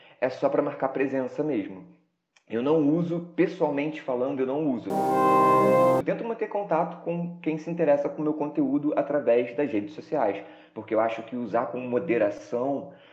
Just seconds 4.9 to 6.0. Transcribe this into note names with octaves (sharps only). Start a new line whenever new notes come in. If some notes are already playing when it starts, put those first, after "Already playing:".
Already playing: C2 C3 D#3 G3
C5
C2 C3 F3 C5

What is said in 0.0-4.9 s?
é só para marcar presença mesmo. Eu não uso, pessoalmente falando, eu não uso.